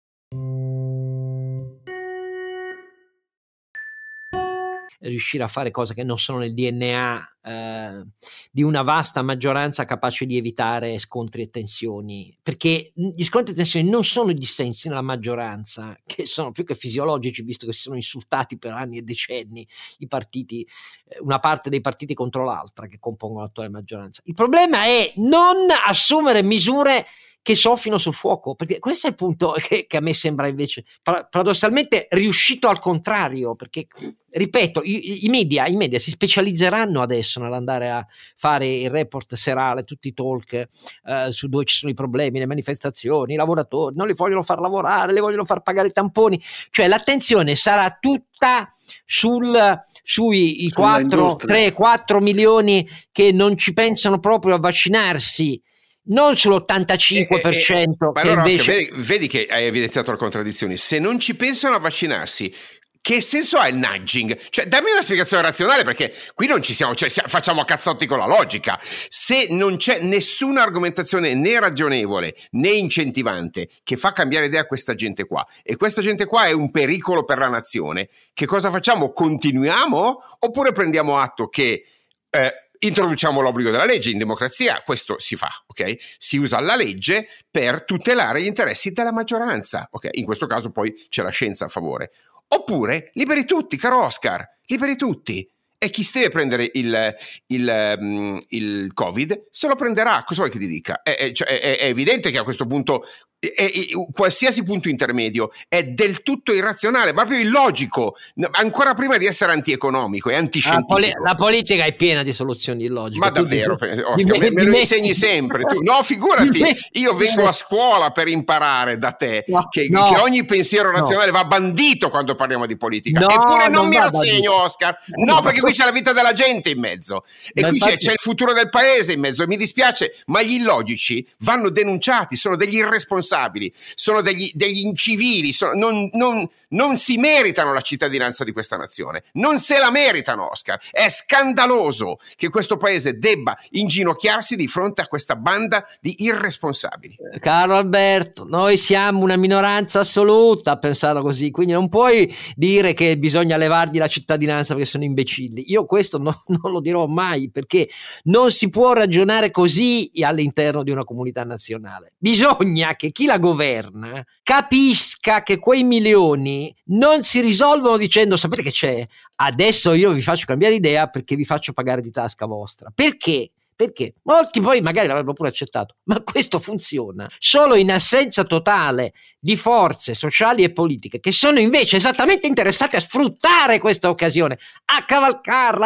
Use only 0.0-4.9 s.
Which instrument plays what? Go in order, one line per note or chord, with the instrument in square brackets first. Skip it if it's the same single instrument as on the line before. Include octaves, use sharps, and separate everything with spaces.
[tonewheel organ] C3
F#4
[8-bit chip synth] A6
[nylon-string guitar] F#4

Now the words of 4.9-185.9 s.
riuscire a fare cose che non sono nel DNA eh, di una vasta maggioranza capace di evitare scontri e tensioni, perché gli scontri e tensioni non sono i dissensi nella maggioranza, che sono più che fisiologici, visto che si sono insultati per anni e decenni i partiti, eh, una parte dei partiti contro l'altra che compongono l'attuale maggioranza. Il problema è non assumere misure che soffino sul fuoco, perché questo è il punto che, che a me sembra invece paradossalmente riuscito al contrario, perché ripeto, i, i, media, i, media, si specializzeranno adesso nell'andare a fare il report serale, tutti i talk eh, su dove ci sono i problemi, le manifestazioni, i lavoratori, non li vogliono far lavorare, li vogliono far pagare i tamponi, cioè l'attenzione sarà tutta sul, sui 4, 3, 4 milioni che non ci pensano proprio a vaccinarsi non sull'85%. Eh, eh, eh, ma allora, invece... vedi, vedi, che hai evidenziato le contraddizioni. Se non ci pensano a vaccinarsi, che senso ha il nudging? Cioè, dammi una spiegazione razionale perché qui non ci siamo, cioè facciamo a cazzotti con la logica. Se non c'è nessuna argomentazione né ragionevole né incentivante che fa cambiare idea a questa gente qua e questa gente qua è un pericolo per la nazione, che cosa facciamo? Continuiamo oppure prendiamo atto che eh, introduciamo l'obbligo della legge in democrazia, questo si fa, ok? Si usa la legge per tutelare gli interessi della maggioranza, ok? In questo caso poi c'è la scienza a favore. Oppure liberi tutti, caro Oscar, liberi tutti. E chi deve prendere il, il, um, il, Covid se lo prenderà. Cosa vuoi che ti dica? È, è, cioè, è, è evidente che a questo punto è, è, qualsiasi punto intermedio è del tutto irrazionale, proprio illogico, ancora prima di essere antieconomico e antiscientifico. La, poli- la politica è piena di soluzioni illogiche. Ma davvero, dici, Oscar, me, me, lo insegni sempre. Tu. No, figurati, io vengo a scuola per imparare da te no, che, no, che, ogni pensiero razionale no. va bandito quando parliamo di politica. Eppure non, non mi rassegno, Oscar. No, perché qui c'è la vita della gente in mezzo e qui infatti... c'è, c'è il futuro del paese in mezzo. E mi dispiace, ma gli illogici vanno denunciati, sono degli irresponsabili irresponsabili, sono degli, degli incivili, sono, non, non, non, si meritano la cittadinanza di questa nazione, non se la meritano Oscar. È scandaloso che questo paese debba inginocchiarsi di fronte a questa banda di irresponsabili. Caro Alberto, noi siamo una minoranza assoluta a pensarlo così, quindi non puoi dire che bisogna levargli la cittadinanza perché sono imbecilli. Io questo no, non lo dirò mai perché non si può ragionare così all'interno di una comunità nazionale. Bisogna che chi la governa capisca che quei milioni non si risolvono dicendo sapete che c'è, adesso io vi faccio cambiare idea perché vi faccio pagare di tasca vostra. Perché? Perché? Molti poi magari l'avrebbero pure accettato, ma questo funziona solo in assenza totale di forze sociali e politiche che sono invece esattamente interessate a sfruttare questa occasione, a cavalcarla,